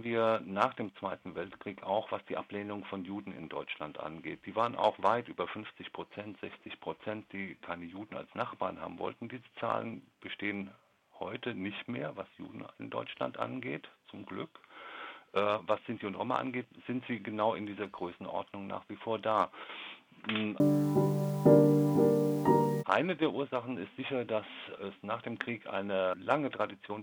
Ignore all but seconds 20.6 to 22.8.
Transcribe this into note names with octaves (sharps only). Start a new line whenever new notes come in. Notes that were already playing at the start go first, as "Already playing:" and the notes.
Already playing: D3 G3 D4
D3 G3 D4
D3 G3 A#3 D4
D3 G3 A#3 D4
D3 G3 A#3 D4 A#5